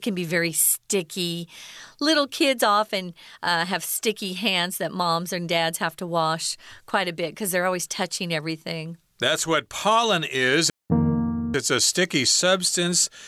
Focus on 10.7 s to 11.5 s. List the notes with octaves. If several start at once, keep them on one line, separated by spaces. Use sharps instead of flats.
F2 D#3 A#3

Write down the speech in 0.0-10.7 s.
can be very sticky. Little kids often uh, have sticky hands that moms and dads have to wash quite a bit because they're always touching everything. That's what pollen is.